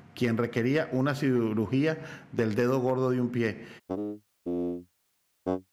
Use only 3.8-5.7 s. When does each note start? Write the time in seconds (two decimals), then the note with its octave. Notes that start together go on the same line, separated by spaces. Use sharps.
3.90 F#2
3.97 G#2
4.46 F2
5.46 F#2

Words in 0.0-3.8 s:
quien requería una cirugía del dedo gordo de un pie.